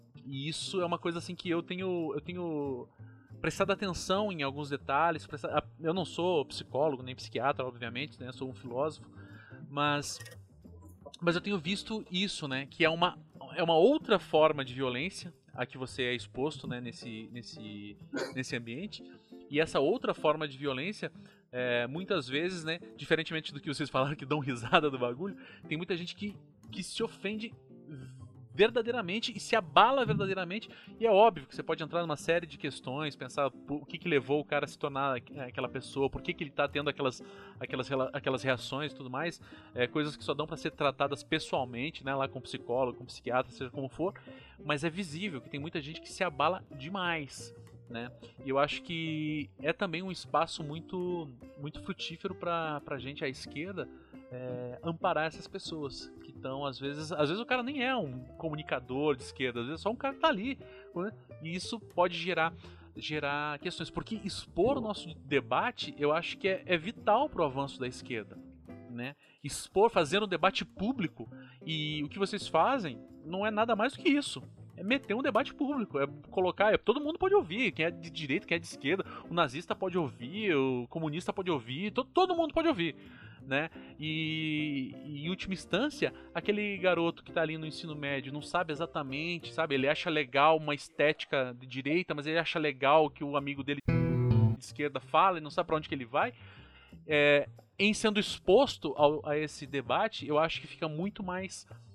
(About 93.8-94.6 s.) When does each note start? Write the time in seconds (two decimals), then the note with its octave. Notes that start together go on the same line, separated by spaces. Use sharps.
93.88 B2 E3
94.09 B2
94.30 A2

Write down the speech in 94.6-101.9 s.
de esquerda fala e não sabe para onde que ele vai. É, em sendo exposto ao, a esse debate, eu acho que fica muito mais